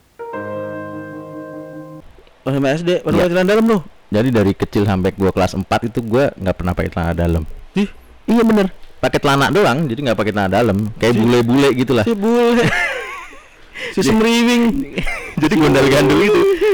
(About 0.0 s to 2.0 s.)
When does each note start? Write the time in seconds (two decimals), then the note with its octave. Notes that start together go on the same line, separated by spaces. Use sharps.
0.19 A#4
0.33 G#2 C5
0.53 D#3
0.73 G#2
0.93 D#3
1.13 D#3
1.33 D#3
1.53 D#3
1.73 D#3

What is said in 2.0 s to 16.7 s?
Oh, sama SD, baru Iya. pakai celana dalam lu. Jadi dari kecil sampai gua kelas 4 itu gua nggak pernah pakai celana dalam. Ih, Iya bener. Pakai celana doang, jadi nggak pakai celana dalam. Kayak Si- bule-bule gitulah. si bule. si semriwing. jadi gondal gandul itu.